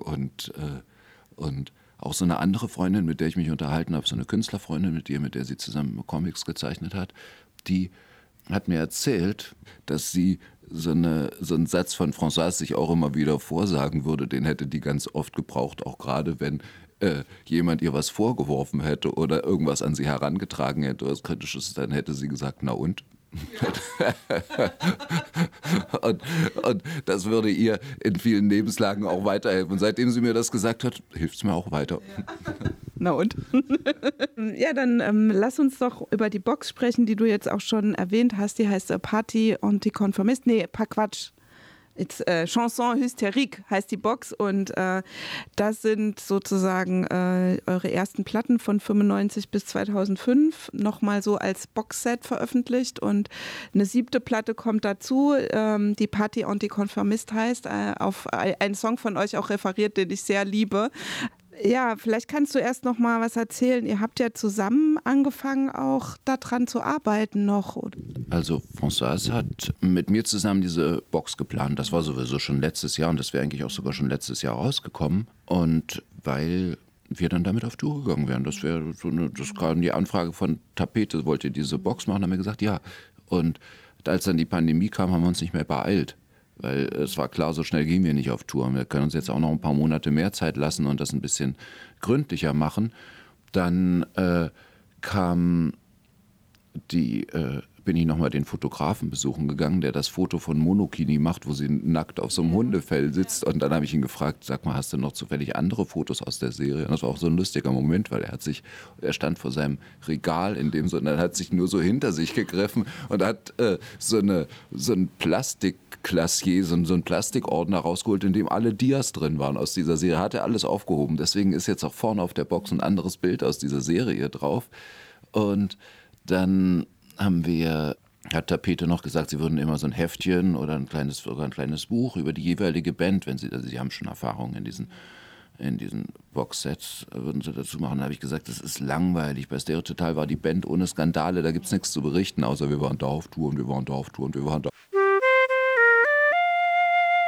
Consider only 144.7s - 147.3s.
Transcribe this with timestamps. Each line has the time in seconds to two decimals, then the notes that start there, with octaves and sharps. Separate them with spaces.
144.93 G4
145.21 C5
145.49 C5
145.77 A#4
146.05 D5
146.33 F5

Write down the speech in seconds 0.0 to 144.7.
Und, äh, und auch so eine andere Freundin, mit der ich mich unterhalten habe, so eine Künstlerfreundin mit ihr, mit der sie zusammen Comics gezeichnet hat, die hat mir erzählt, dass sie so, eine, so einen Satz von Françoise sich auch immer wieder vorsagen würde, den hätte die ganz oft gebraucht, auch gerade wenn äh, jemand ihr was vorgeworfen hätte oder irgendwas an sie herangetragen hätte, was Kritisches, dann hätte sie gesagt, na und? Ja. und, und, das würde ihr in vielen Lebenslagen auch weiterhelfen. Und seitdem sie mir das gesagt hat, hilft es mir auch weiter. Ja. Na und? ja, dann ähm, lass uns doch über die Box sprechen, die du jetzt auch schon erwähnt hast. Die heißt äh, Party Antikonformist. Nee, paar Quatsch. It's, äh, Chanson Hysterique heißt die Box und äh, das sind sozusagen äh, eure ersten Platten von 95 bis 2005 nochmal so als Boxset veröffentlicht und eine siebte Platte kommt dazu, ähm, die Party Antikonformist heißt, äh, auf ein Song von euch auch referiert, den ich sehr liebe. Ja, vielleicht kannst du erst noch mal was erzählen. Ihr habt ja zusammen angefangen, auch daran zu arbeiten noch. Also Françoise hat mit mir zusammen diese Box geplant. Das war sowieso schon letztes Jahr und das wäre eigentlich auch sogar schon letztes Jahr rausgekommen. Und weil wir dann damit auf Tour gegangen wären. Das wäre so eine, das kam die Anfrage von Tapete, wollt ihr diese Box machen? Haben wir gesagt, ja. Und als dann die Pandemie kam, haben wir uns nicht mehr beeilt. Weil es war klar, so schnell gehen wir nicht auf Tour. Wir können uns jetzt auch noch ein paar Monate mehr Zeit lassen und das ein bisschen gründlicher machen. Dann äh, kam die äh, bin ich nochmal den Fotografen besuchen gegangen, der das Foto von Monokini macht, wo sie nackt auf so einem Hundefell sitzt. Und dann habe ich ihn gefragt, sag mal, hast du noch zufällig andere Fotos aus der Serie? Und das war auch so ein lustiger Moment, weil er hat sich, er stand vor seinem Regal in dem so, und dann hat sich nur so hinter sich gegriffen und hat äh, so, eine, so ein Plastikklassier, so, so ein Plastikordner rausgeholt, in dem alle Dias drin waren aus dieser Serie. Hat er alles aufgehoben. Deswegen ist jetzt auch vorne auf der Box ein anderes Bild aus dieser Serie drauf. Und dann haben wir hat Tapete noch gesagt, sie würden immer so ein Heftchen oder ein kleines, oder ein kleines Buch über die jeweilige Band, wenn sie, also sie haben schon Erfahrungen in diesen, in diesen Boxsets, würden sie dazu machen. Da habe ich gesagt, das ist langweilig. Bei Stereo Total war die Band ohne Skandale, da gibt es nichts zu berichten, außer wir waren da auf Tour und wir waren da auf Tour und wir waren da